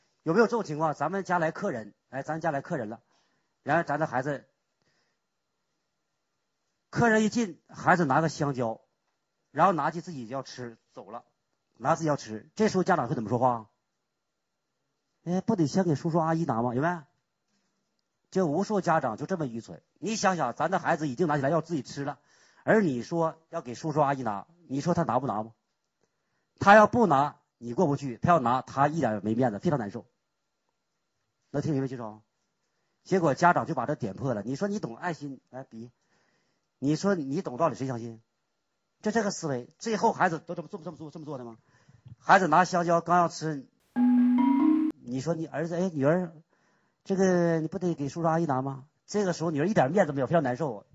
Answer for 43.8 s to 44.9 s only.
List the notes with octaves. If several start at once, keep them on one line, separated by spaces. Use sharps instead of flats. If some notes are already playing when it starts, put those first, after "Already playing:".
B3
B3
C#4
D#4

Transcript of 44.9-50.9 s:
你说你儿子哎，女儿，这个你不得给叔叔阿姨拿吗？这个时候女儿一点面子没有，非常难受。